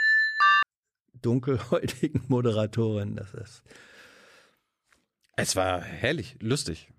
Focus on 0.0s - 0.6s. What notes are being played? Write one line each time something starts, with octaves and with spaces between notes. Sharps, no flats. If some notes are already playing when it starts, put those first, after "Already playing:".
Already playing: A6
D6 G6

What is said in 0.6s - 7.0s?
dunkelhäutigen Moderatorin, das ist es war herrlich, lustig.